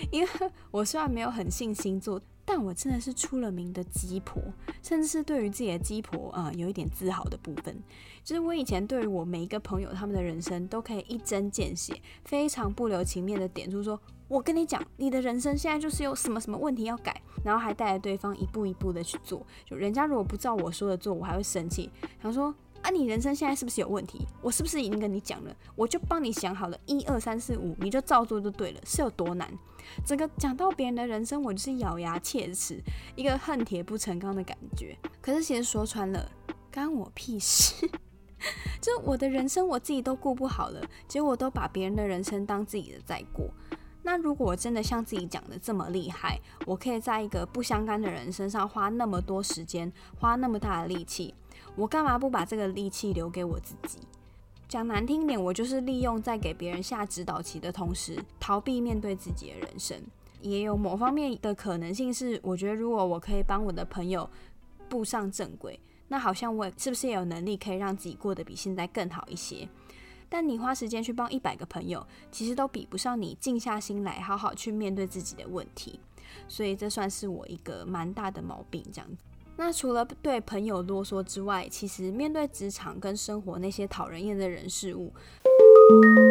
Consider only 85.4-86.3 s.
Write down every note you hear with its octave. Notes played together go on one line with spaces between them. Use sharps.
C5
A4
D#6
A3
A#6
C5